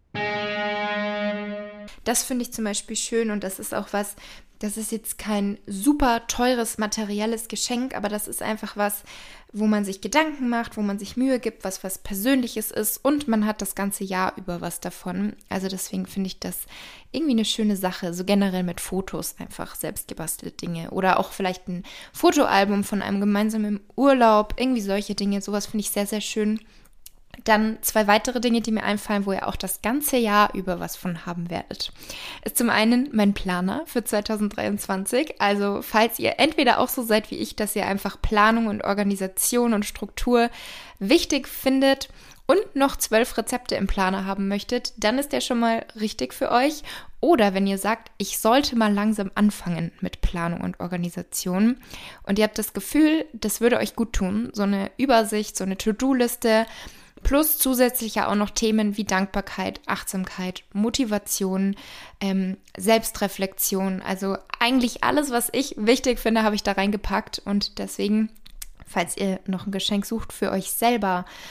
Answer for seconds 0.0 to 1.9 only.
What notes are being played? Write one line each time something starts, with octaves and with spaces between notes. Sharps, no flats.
G#3